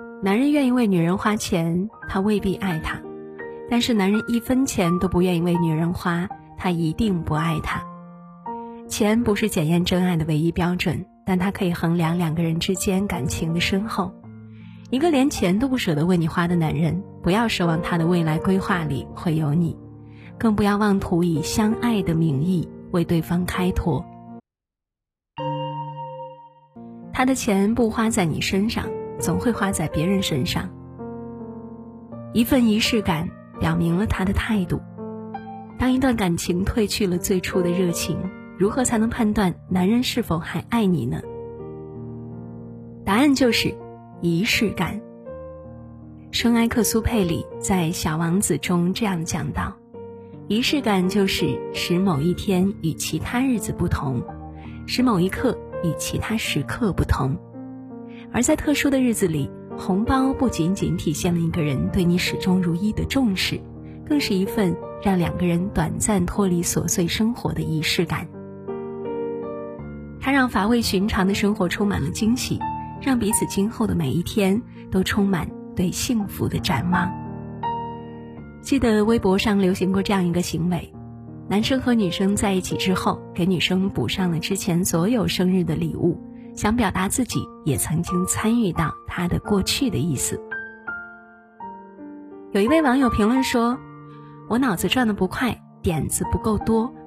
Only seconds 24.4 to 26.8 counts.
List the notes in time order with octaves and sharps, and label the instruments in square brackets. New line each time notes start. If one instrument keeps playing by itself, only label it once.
[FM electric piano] D3 C5 [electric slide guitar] A#5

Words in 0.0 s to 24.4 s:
：“男人愿意为女人花钱，他未必爱她；但是男人一分钱都不愿意为女人花，他一定不爱她。钱不是检验真爱的唯一标准，但它可以衡量两个人之间感情的深厚。一个连钱都不舍得为你花的男人，不要奢望他的未来规划里会有你，更不要妄图以相爱的名义为对方开脱。